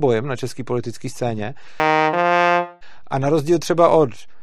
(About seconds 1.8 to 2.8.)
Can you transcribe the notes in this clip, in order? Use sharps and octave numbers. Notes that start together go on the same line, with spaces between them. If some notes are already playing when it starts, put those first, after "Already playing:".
Already playing: D#3
F3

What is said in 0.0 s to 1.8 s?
bojím na české politické scéně.